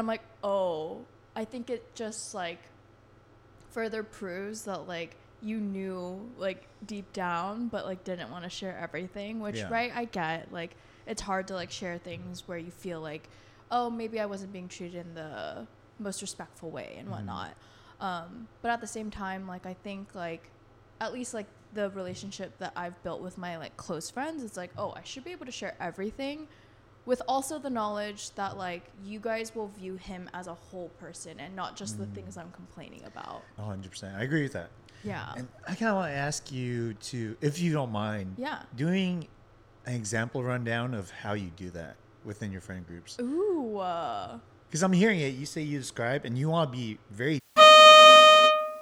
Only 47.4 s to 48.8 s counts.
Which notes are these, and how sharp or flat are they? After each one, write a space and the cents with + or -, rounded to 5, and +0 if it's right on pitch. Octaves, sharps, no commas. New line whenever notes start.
D#5 -10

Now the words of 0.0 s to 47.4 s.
i'm like oh i think it just like further proves that like you knew like deep down but like didn't want to share everything which Yeah. right i get like it's hard to like share things where you feel like oh maybe i wasn't being treated in the most respectful way and whatnot um, but at the same time like i think like at least like the relationship that I've built with my like close friends, it's like, oh, I should be able to share everything with also the knowledge that like you guys will view him as a whole person and not just the things I'm complaining about. 100%. I agree with that. Yeah. And I kind of want to ask you to, if you don't mind, Yeah. doing an example rundown of how you do that within your friend groups. Ooh. Uh, Because I'm hearing it, you say you describe, and you want to be very